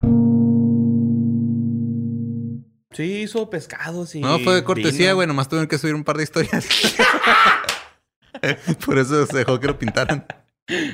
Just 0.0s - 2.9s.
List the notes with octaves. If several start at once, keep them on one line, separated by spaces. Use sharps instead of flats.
A2 C#3 A#3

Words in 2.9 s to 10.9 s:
Sí, hizo pescados y... No, fue de cortesía, vino. güey. Nomás tuvieron que subir un par de historias. Por eso se dejó que lo pintaran.